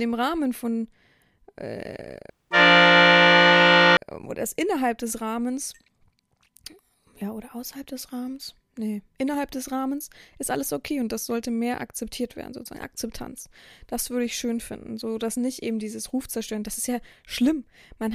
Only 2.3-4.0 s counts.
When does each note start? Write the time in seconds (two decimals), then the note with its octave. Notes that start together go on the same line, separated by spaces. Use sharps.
2.53 F3 D4 A#4 D5